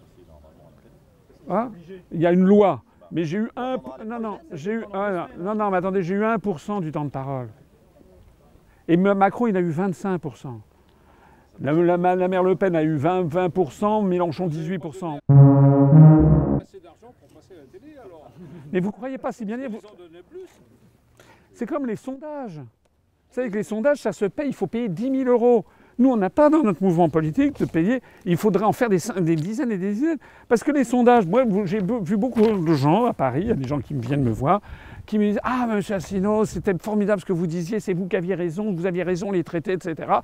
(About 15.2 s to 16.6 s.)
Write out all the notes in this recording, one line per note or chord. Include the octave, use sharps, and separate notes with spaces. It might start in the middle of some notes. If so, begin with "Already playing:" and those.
C#3
D#3
C#2